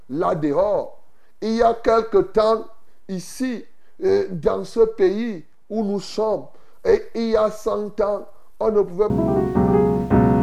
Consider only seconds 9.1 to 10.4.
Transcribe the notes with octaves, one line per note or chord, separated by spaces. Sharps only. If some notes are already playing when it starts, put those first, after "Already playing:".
Already playing: C#2 B2 F#3
E4
G4
F#4
C#2 B2 F#3 G4
G4
G#4
C#2 B2 F#3